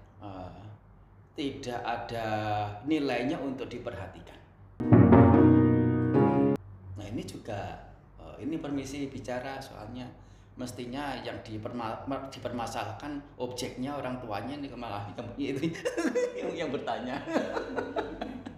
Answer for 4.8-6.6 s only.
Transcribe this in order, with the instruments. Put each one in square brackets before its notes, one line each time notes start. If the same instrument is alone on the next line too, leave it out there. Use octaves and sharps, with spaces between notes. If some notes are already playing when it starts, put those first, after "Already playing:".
Already playing: [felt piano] B2 A#3 D#4
[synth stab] F#2 A#2
F#2 A#2
[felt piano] B2 A#3 D#4
C#3 G#3 C#4 F4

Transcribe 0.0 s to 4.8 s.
uh, tidak ada nilainya untuk diperhatikan